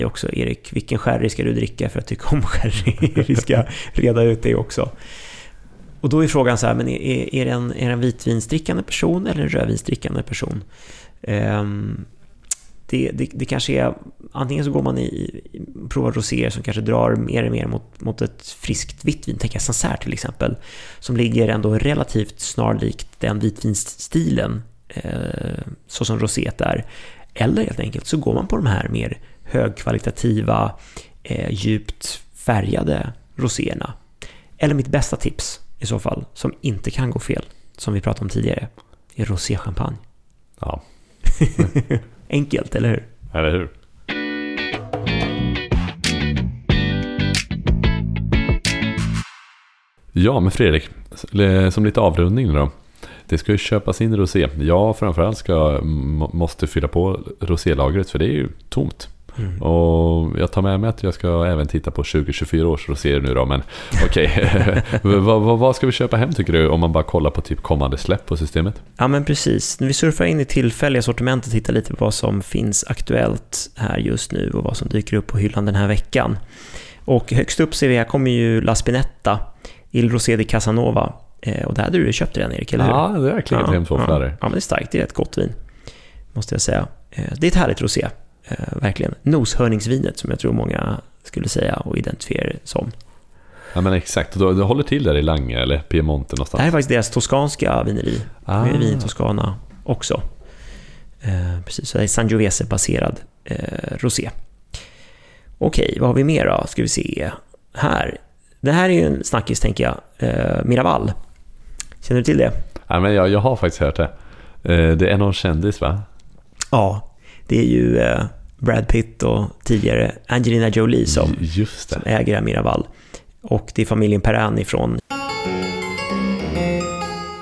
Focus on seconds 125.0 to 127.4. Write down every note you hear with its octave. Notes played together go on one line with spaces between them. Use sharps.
C#4
A4
F#2
A4
C6
C#5
C2
D#2
F3
D#6
G#4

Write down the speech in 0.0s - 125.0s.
också, Erik. Vilken sherry ska du dricka för att tycka om sherry? Vi ska reda ut det också. Och då är frågan så här, men är, är, det, en, är det en vitvinsdrickande person eller en rödvinsdrickande person? Um, det, det, det, kanske är, antingen så går man i, i provar roséer som kanske drar mer och mer mot, mot ett friskt vitt vin, tänk Sancerre till exempel, som ligger ändå relativt snarlikt den vitvinsstilen, eh, så som roséet är. Eller helt enkelt så går man på de här mer högkvalitativa, eh, djupt färgade roséerna. Eller mitt bästa tips, i så fall, som inte kan gå fel, som vi pratade om tidigare, är roséchampagne. Ja. Enkelt, eller hur? Eller hur? Ja, men Fredrik, som lite avrundning då. Det ska ju köpas in rosé. Jag framförallt ska, måste fylla på rosélagret för det är ju tomt. Mm. Och jag tar med mig att jag ska även titta på 2024 års rosé nu då. Men okej, okay. vad, vad, vad, ska vi köpa hem tycker du? Om man bara kollar på typ kommande släpp på systemet. Ja men precis. Vi surfar in i tillfälliga sortiment och tittar lite på vad som finns aktuellt här just nu och vad som dyker upp på hyllan den här veckan. Och högst upp ser vi här kommer ju La Spinetta, Il Rosé di Casanova. Eh, och det hade du köpt redan Erik, eller hur? Ja, det jag klivit ja, hem två ja. Ja, men det är starkt. Det är ett gott vin, måste jag säga. Eh, det är ett härligt rosé. Eh, verkligen noshörningsvinet som jag tror många skulle säga och identifiera det som. Ja men exakt, du, du håller till där i Lange eller Piemonte någonstans? Det här är faktiskt deras toskanska vineri. Ah. Det är vin Toscana också. Eh, precis, så det är Sangiovese-baserad eh, rosé. Okej, vad har vi mer då? Ska vi se. Här. Det här är ju en snackis tänker jag. Eh, Miraval. Känner du till det? Ja, men jag, jag har faktiskt hört det. Eh, det är någon kändis va? Ja, det är ju eh, Brad Pitt och tidigare Angelina Jolie som, som äger Miraval. Och det är familjen Perani från